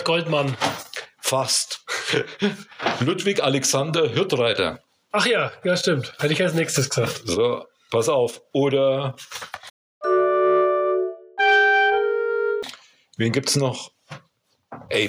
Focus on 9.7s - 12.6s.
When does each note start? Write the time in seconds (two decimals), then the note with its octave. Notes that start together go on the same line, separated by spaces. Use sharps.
10.04 F#4 A4 D5 E5
11.39 G#4 G5
11.92 A#4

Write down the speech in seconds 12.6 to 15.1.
wen gibt's noch? Ey,